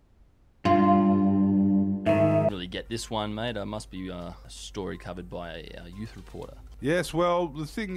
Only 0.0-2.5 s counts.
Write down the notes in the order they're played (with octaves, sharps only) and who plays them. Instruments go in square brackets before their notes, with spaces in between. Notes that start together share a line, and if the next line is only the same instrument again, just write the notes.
[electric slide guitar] G2 [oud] F4
[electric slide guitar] G#2 D#3 [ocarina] E5